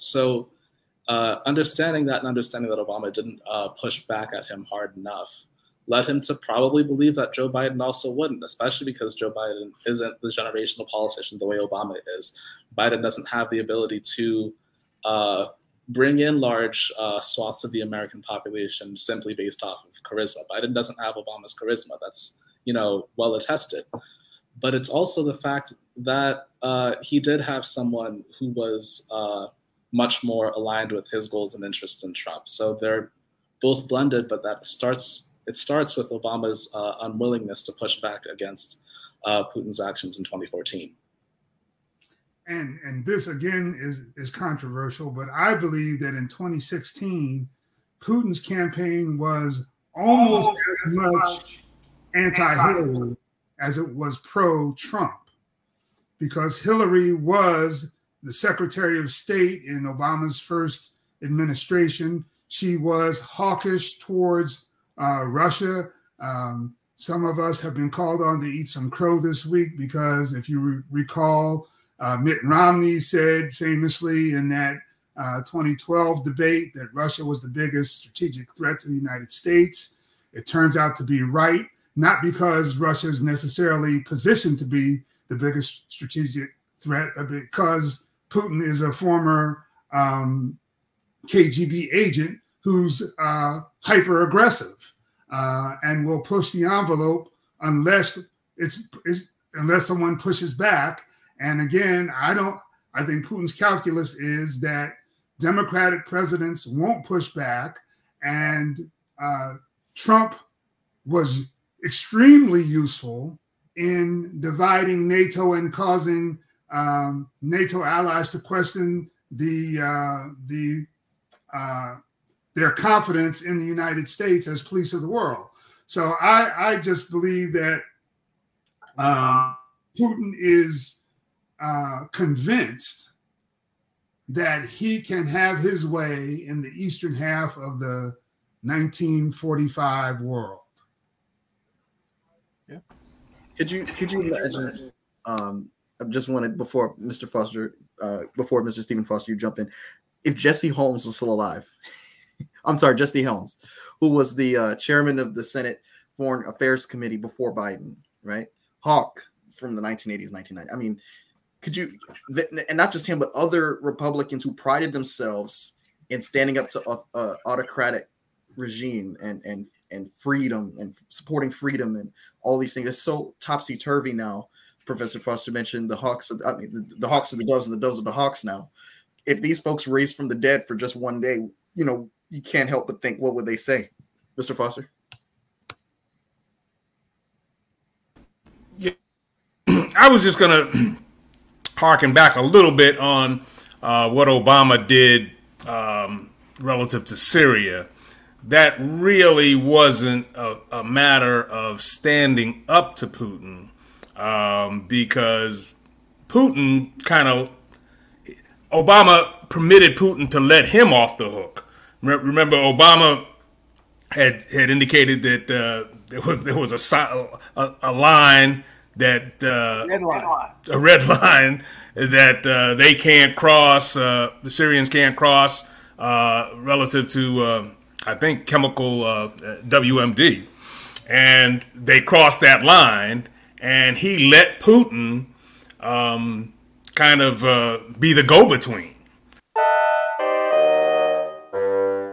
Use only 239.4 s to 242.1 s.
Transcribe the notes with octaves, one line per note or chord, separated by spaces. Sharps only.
D#5 E5 F#5 A5
D#4 G4 C5 D5
D#2 F#3 D#5
G2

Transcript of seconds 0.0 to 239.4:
So uh, understanding that and understanding that Obama didn't uh, push back at him hard enough led him to probably believe that Joe Biden also wouldn't, especially because Joe Biden isn't the generational politician the way Obama is. Biden doesn't have the ability to uh, bring in large uh, swaths of the American population simply based off of charisma. Biden doesn't have Obama's charisma. That's you know well attested. But it's also the fact that uh, he did have someone who was uh, much more aligned with his goals and interests than Trump. So they're both blended, but that starts it starts with Obama's uh, unwillingness to push back against uh, Putin's actions in 2014. And and this again is is controversial, but I believe that in 2016, Putin's campaign was almost as much anti-Hillary as it was pro-Trump, because Hillary was the Secretary of State in Obama's first administration. She was hawkish towards uh, Russia. Um, some of us have been called on to eat some crow this week because, if you re- recall, uh, Mitt Romney said famously in that uh, 2012 debate that Russia was the biggest strategic threat to the United States. It turns out to be right, not because Russia is necessarily positioned to be the biggest strategic threat, but because Putin is a former um, KGB agent who's uh, hyper aggressive uh, and will push the envelope unless it's, it's unless someone pushes back. And again, I don't. I think Putin's calculus is that Democratic presidents won't push back, and uh, Trump was extremely useful in dividing NATO and causing um, NATO allies to question the uh, the uh, their confidence in the United States as police of the world. So I I just believe that um, Putin is uh, convinced that he can have his way in the eastern half of the 1945 world. Yeah. Could you could you imagine um, I just wanted before Mr. Foster, uh, before Mr. Stephen Foster, you jump in. If Jesse Holmes was still alive, I'm sorry, Jesse Helms, who was the uh, chairman of the Senate Foreign Affairs Committee before Biden, right? Hawk from the 1980s, 1990. I mean, could you, and not just him, but other Republicans who prided themselves in standing up to a, a uh, autocratic regime and and and freedom and supporting freedom and all these things. It's so topsy turvy now Professor Foster mentioned the Hawks. Of, I mean, the, the Hawks are the Doves and the Doves are the Hawks now. If these folks raised from the dead for just one day, you know, you can't help but think, what would they say, Mr. Foster? Yeah, I was just gonna harken back a little bit on uh, what Obama did um, relative to Syria. That really wasn't a, a matter of standing up to Putin um, because Putin kind of Obama permitted Putin to let him off the hook. Remember, Obama had had indicated that uh, there was there was a a, a line that uh, red line. a red line that uh, they can't cross. Uh, the Syrians can't cross uh, relative to uh, I think chemical WMD, and they crossed that line and he let Putin um, kind of uh, be the go-between.